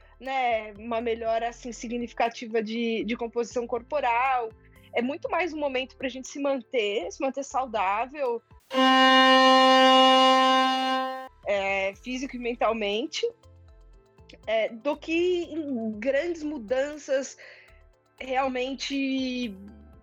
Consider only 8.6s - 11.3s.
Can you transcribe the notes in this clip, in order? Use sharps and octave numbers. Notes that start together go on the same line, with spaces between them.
C4 C5